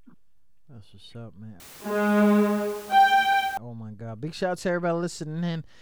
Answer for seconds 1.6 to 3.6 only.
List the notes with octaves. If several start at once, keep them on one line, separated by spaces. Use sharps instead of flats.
G#3
G5